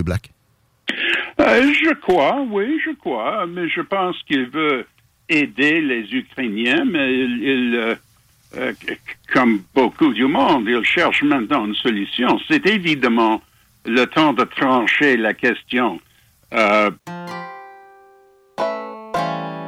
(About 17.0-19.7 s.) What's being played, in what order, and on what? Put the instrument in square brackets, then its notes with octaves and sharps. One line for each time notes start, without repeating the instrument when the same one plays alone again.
[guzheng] F3
G4 B5 C6
[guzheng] A3 [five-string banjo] C#4 B4 E5
[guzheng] E3 G3 C#4 [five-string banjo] A3 C5 F5